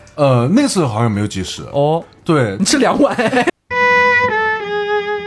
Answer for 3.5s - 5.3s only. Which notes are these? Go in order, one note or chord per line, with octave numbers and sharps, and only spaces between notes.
B4
A4
G#4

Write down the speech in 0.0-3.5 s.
呃，那次好像没有计时，哦，对你，吃两碗，